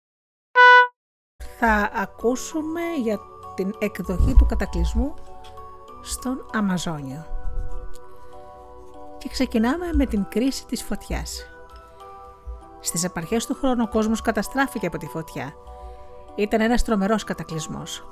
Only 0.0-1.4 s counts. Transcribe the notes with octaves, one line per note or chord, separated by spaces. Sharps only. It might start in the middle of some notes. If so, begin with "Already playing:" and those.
B4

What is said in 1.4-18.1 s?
θα ακούσουμε για την εκδοχή του κατακλυσμού στον Αμαζόνιο. Και ξεκινάμε με την κρίση της φωτιάς. Στις επαρχές του χρόνου ο κόσμος καταστράφηκε από τη φωτιά. Ήταν ένας τρομερός κατακλυσμός.